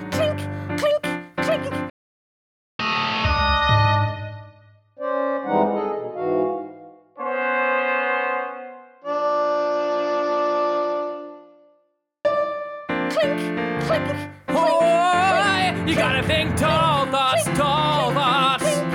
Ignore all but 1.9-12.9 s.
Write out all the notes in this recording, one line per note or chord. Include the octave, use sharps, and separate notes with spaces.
A3 D#5
C#2 D4 D#5
G#2
C#4 C5 D5
F2 E3 G3 G#3 D#4 F#5
G#4 A4 D#5
B2
G#2 E3 F#4 F5
B3 C#4 C5
F3 D4 D5
D5